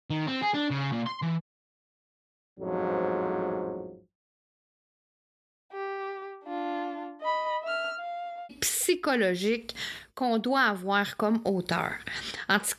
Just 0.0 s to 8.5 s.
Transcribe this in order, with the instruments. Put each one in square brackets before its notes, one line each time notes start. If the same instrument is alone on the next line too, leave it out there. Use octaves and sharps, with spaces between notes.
[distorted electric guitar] D#3
C4
G#4
D4
C#3
A#2
C6
E3
[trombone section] A1 F2 G#2 F3 F#3
[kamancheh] G4
D4 F4
D#5 B5
E5 F6
F5